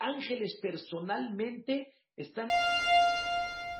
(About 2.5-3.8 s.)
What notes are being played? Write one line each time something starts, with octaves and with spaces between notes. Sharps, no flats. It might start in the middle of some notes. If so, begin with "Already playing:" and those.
Already playing: F5